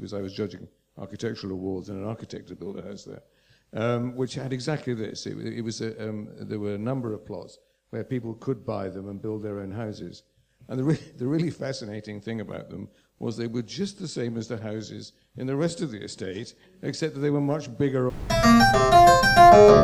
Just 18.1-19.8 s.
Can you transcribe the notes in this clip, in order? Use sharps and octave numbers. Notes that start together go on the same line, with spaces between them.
E4
A#3
G5
C3
F4
C5
G5
F4
G#2
D2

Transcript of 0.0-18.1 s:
because I was judging architectural awards, and an architect had built a house there, um, which had exactly this. It, it was a, um, there were a number of plots where people could buy them and build their own houses. And the, re- the really fascinating thing about them was they were just the same as the houses in the rest of the estate, except that they were much bigger